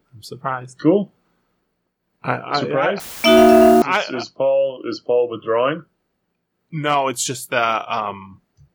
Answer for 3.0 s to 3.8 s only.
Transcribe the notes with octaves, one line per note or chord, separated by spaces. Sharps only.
A#3 D#4 F#4 E5
F5
E5
F5